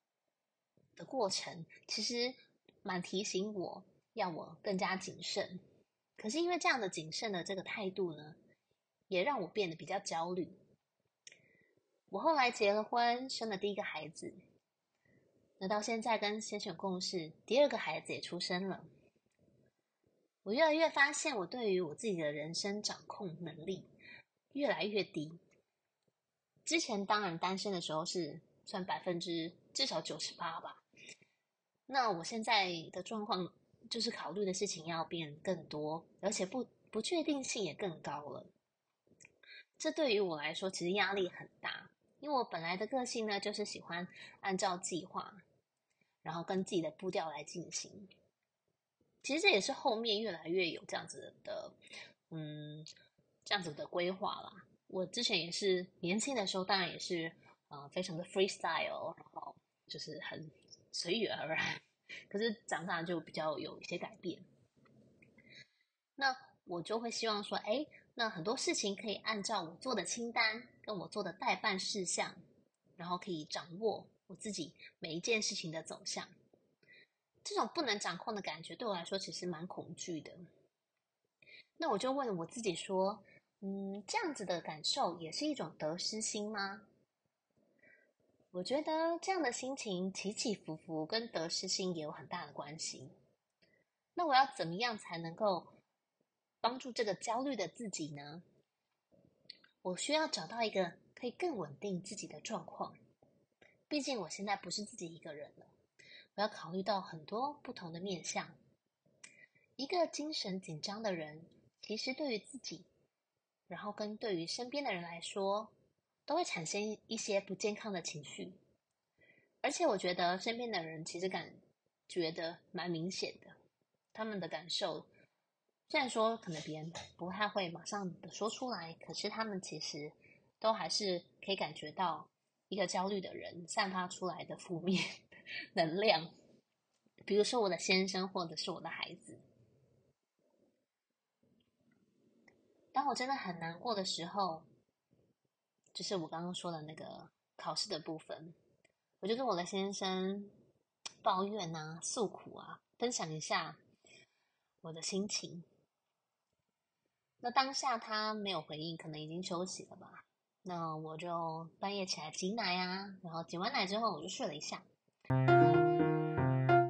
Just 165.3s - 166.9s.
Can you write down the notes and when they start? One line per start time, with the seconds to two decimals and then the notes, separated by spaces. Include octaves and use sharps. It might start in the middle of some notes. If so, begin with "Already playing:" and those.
Already playing: C3
165.48 F4
165.61 D#3
165.74 F4
165.99 D#3
166.37 C3
166.69 F4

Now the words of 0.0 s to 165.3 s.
的过程，其实蛮提醒我。要我更加谨慎，可是因为这样的谨慎的这个态度呢，也让我变得比较焦虑。我后来结了婚，生了第一个孩子，那到现在跟先生共事，第二个孩子也出生了。我越来越发现，我对于我自己的人生掌控能力越来越低。之前当然单身的时候是算百分之至少九十八吧，那我现在的状况。就是考虑的事情要变更多，而且不不确定性也更高了。这对于我来说其实压力很大，因为我本来的个性呢，就是喜欢按照计划，然后跟自己的步调来进行。其实这也是后面越来越有这样子的，嗯，这样子的规划啦。我之前也是年轻的时候，当然也是 呃非常的 freestyle，然后 就是很随遇而安。可是长大就比较有一些改变，那我就会希望说，哎，那很多事情可以按照我做的清单跟我做的待办事项，然后可以掌握我自己每一件事情的走向。这种不能掌控的感觉对我来说其实蛮恐惧的。那我就问我自己说，嗯，这样子的感受也是一种得失心吗？我觉得这样的心情起起伏伏，跟得失心也有很大的关系。那我要怎么样才能够帮助这个焦虑的自己呢？我需要找到一个可以更稳定自己的状况。毕竟我现在不是自己一个人了，我要考虑到很多不同的面向。一个精神紧张的人，其实对于自己，然后跟对于身边的人来说，都会产生一些不健康的情绪，而且我觉得身边的人其实感觉得蛮明显的，他们的感受虽然说可能别人不太会马上的说出来，可是他们其实都还是可以感觉到一个焦虑的人散发出来的负面能量，比如说我的先生或者是我的孩子。当我真的很难过的时候。就是我刚刚说的那个考试的部分，我就跟我的先生抱怨啊、诉苦啊，分享一下我的心情。那当下他没有回应，可能已经休息了吧。那我就半夜起来挤奶啊，然后挤完奶之后我就睡了一下。